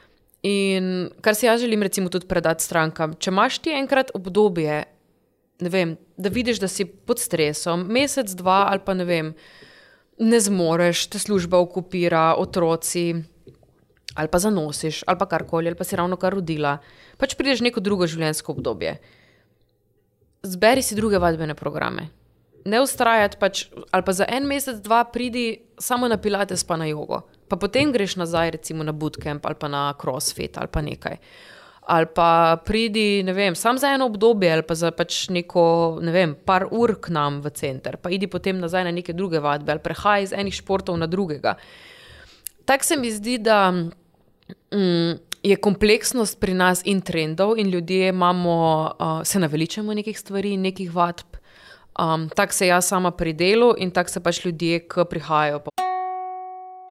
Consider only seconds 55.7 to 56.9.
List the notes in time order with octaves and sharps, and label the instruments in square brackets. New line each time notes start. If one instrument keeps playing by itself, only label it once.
[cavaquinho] F#4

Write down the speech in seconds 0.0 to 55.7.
In kar si jaz želim, recimo, tudi predati strankam. Če imaš ti enkrat obdobje, vem, da vidiš, da si pod stresom, mesec, dva ali pa ne vem, ne zmoreš, te služba okupira, otroci ali pa zanosiš, ali pa karkoli, ali pa si ravno kar rodila, pač prideš neko drugo življenjsko obdobje. Zberi si druge vadbene programe. Ne ustrajati, pač, ali pa za en mesec, dva, pridi samo na pilates, pa na jogo. Pa potem greš nazaj, recimo na bootcamp ali pa na crossfit ali pa nekaj. Ali pa pridi, ne vem, samo za eno obdobje ali pa za pač neko, ne vem, par ur k nam v center, pa idi potem nazaj na neke druge vadbe ali prehaj iz enih športov na drugega. Tako se mi zdi, da mm, je kompleksnost pri nas in trendov, in ljudje imamo, uh, se naveličamo nekih stvari, nekih vadb. Um, tako se jaz sama pri delu in tako se pač ljudje, ki prihajajo, pa